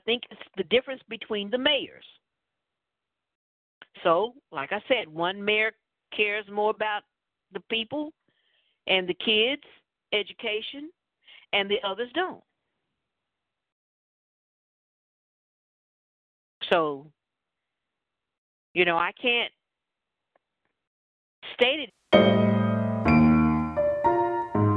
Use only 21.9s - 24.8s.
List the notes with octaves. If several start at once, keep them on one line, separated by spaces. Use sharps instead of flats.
A2 G3 C5 D#5 C#7 G7
D#2 D7
D5
F4 A#5
G#2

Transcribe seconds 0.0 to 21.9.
think it's the difference between the mayors. So, like I said, one mayor cares more about the people and the kids' education, and the others don't. So, you know, I can't state it